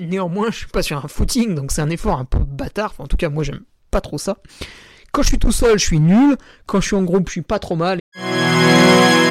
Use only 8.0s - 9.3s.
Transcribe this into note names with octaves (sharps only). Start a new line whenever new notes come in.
B2 E3 F#3 C6 G#6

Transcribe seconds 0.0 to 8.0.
néanmoins, je suis pas sur un footing, donc c'est un effort un peu bâtard. Enfin, en tout cas, moi, j'aime pas trop ça. Quand je suis tout seul, je suis nul. Quand je suis en groupe, je suis pas trop mal.